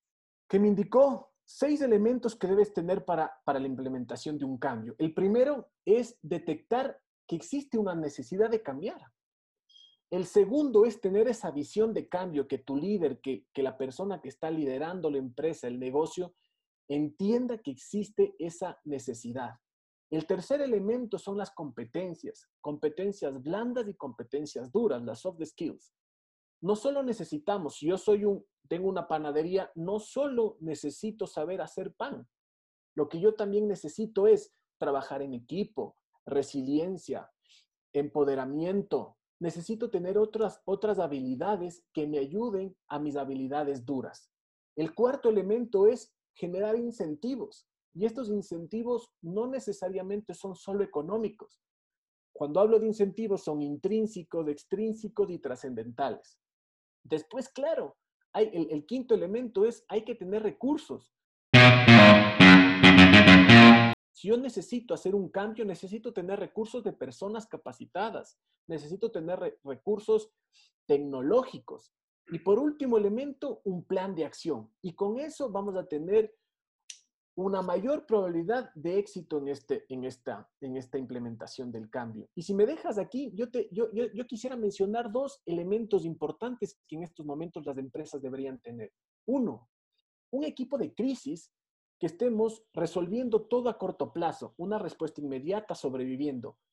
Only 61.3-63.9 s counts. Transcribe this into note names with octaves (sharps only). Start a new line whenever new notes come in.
B2
A#2
G#2
F#2
F#2
F#2
G#2
F#2
A#2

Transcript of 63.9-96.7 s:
Si yo necesito hacer un cambio, necesito tener recursos de personas capacitadas, necesito tener recursos tecnológicos. Y por último elemento, un plan de acción. Y con eso vamos a tener una mayor probabilidad de éxito en, este, en, esta, en esta implementación del cambio. Y si me dejas aquí, yo, te, yo, yo, quisiera mencionar dos elementos importantes que en estos momentos las empresas deberían tener. Uno, un equipo de crisis que estemos resolviendo todo a corto plazo, una respuesta inmediata sobreviviendo.